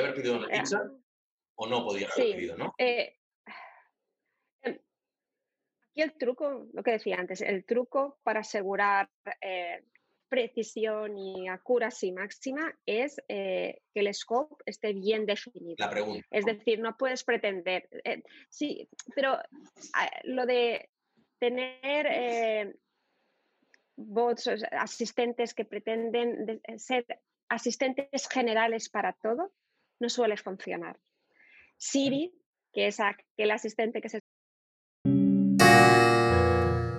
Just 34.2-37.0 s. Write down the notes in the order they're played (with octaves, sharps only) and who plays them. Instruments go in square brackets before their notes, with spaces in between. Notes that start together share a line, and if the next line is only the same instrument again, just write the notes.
[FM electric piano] C3 G3 C#4
[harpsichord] A#2 F#4
[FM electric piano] F2 B4 G#6